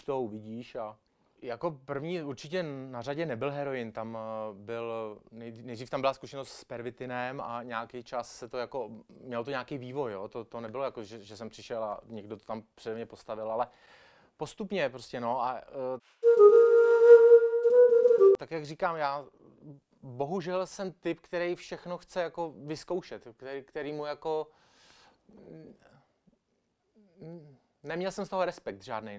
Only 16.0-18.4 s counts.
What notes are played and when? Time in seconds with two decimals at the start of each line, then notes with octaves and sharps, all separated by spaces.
16.24 A#4
16.38 G#4
16.50 A#4
17.64 A#4
17.71 B4
17.90 A#4
18.04 B4
18.09 A#4
18.19 G4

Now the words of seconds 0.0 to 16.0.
to, uvidíš a jako první určitě na řadě nebyl heroin, tam eh, byl, nej- nejdřív tam byla zkušenost s pervitinem a nějaký čas se to jako, mělo to nějaký vývoj, jo? To, to nebylo jako, že, že jsem přišel a někdo to tam přede mě postavil, ale postupně prostě no a eh,